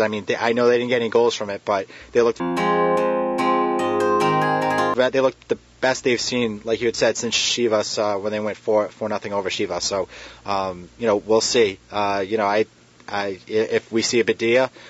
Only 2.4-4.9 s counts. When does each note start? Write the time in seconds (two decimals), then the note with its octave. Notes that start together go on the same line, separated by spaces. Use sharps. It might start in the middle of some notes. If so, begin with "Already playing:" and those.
Already playing: F2 F5
2.57 F3 G#3 C4
2.97 F2
3.38 F3 G#3 C4
3.79 G#2 D#5
4.00 C5
4.20 D#3 C4 A#4
4.41 G#4
4.61 G#2 A#4
4.70 G#4
4.78 F4